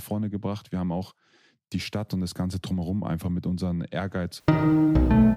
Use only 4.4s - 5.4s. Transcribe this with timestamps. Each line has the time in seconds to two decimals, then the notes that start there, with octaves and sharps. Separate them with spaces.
4.48 D#3
4.95 B1
5.11 A3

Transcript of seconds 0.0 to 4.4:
vorne gebracht, wir haben auch die Stadt und das Ganze drumherum einfach mit unseren Ehrgeiz